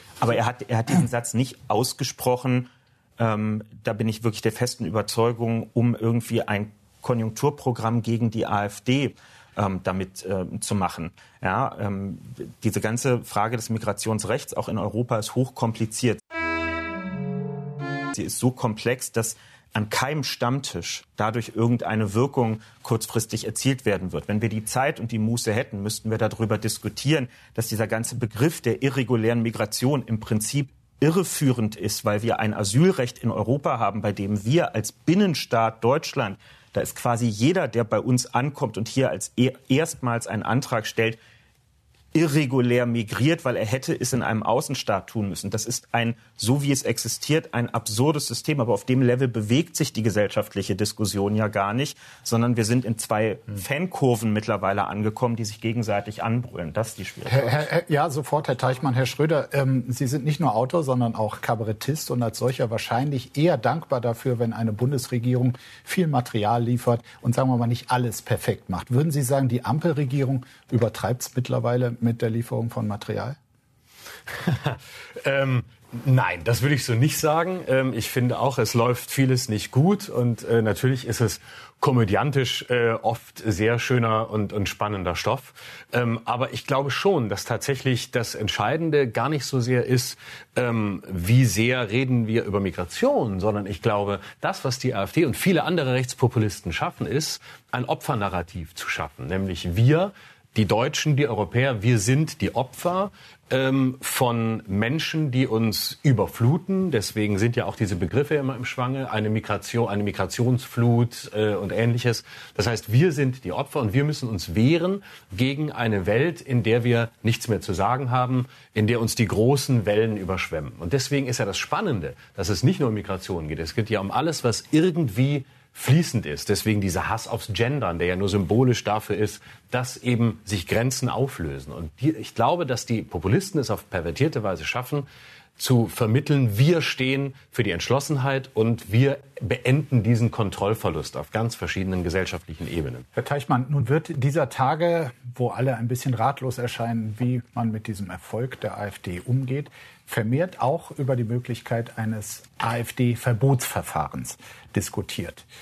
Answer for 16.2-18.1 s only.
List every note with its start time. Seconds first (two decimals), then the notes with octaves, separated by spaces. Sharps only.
16.32 E2 E4
16.57 G3
16.82 F#3
17.06 C#3
17.31 D3
17.56 D3
17.80 C#4 F4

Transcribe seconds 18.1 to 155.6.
Sie ist so komplex, dass an keinem Stammtisch dadurch irgendeine Wirkung kurzfristig erzielt werden wird. Wenn wir die Zeit und die Muße hätten, müssten wir darüber diskutieren, dass dieser ganze Begriff der irregulären Migration im Prinzip irreführend ist, weil wir ein Asylrecht in Europa haben, bei dem wir als Binnenstaat Deutschland, da ist quasi jeder, der bei uns ankommt und hier als erstmals einen Antrag stellt, irregulär migriert, weil er hätte es in einem Außenstaat tun müssen. Das ist ein, so wie es existiert, ein absurdes System. Aber auf dem Level bewegt sich die gesellschaftliche Diskussion ja gar nicht, sondern wir sind in zwei hm. Fankurven mittlerweile angekommen, die sich gegenseitig anbrüllen. Das ist die Schwierigkeit. Ja, sofort, Herr Teichmann. Herr Schröder, ähm, Sie sind nicht nur Autor, sondern auch Kabarettist und als solcher wahrscheinlich eher dankbar dafür, wenn eine Bundesregierung viel Material liefert und sagen wir mal nicht alles perfekt macht. Würden Sie sagen, die Ampelregierung übertreibt es mittlerweile mit der Lieferung von Material? ähm, Nein, das würde ich so nicht sagen. Ähm, ich finde auch, es läuft vieles nicht gut und äh, natürlich ist es komödiantisch äh, oft sehr schöner und, und spannender Stoff. Ähm, aber ich glaube schon, dass tatsächlich das Entscheidende gar nicht so sehr ist, ähm, wie sehr reden wir über Migration, sondern ich glaube, das, was die AfD und viele andere Rechtspopulisten schaffen, ist, ein Opfernarrativ zu schaffen. Nämlich wir die Deutschen, die Europäer, wir sind die Opfer ähm, von Menschen, die uns überfluten. Deswegen sind ja auch diese Begriffe immer im Schwange, eine Migration, eine Migrationsflut äh, und ähnliches. Das heißt, wir sind die Opfer und wir müssen uns wehren gegen eine Welt, in der wir nichts mehr zu sagen haben, in der uns die großen Wellen überschwemmen. Und deswegen ist ja das Spannende, dass es nicht nur um Migration geht. Es geht ja um alles, was irgendwie fließend ist. Deswegen dieser Hass aufs Gendern, der ja nur symbolisch dafür ist, dass eben sich Grenzen auflösen. Und die, ich glaube, dass die Populisten es auf pervertierte Weise schaffen, zu vermitteln, wir stehen für die Entschlossenheit und wir beenden diesen Kontrollverlust auf ganz verschiedenen gesellschaftlichen Ebenen. Herr Teichmann, nun wird dieser Tage, wo alle ein bisschen ratlos erscheinen, wie man mit diesem Erfolg der AfD umgeht, vermehrt auch über die Möglichkeit eines AfD-Verbotsverfahrens diskutiert.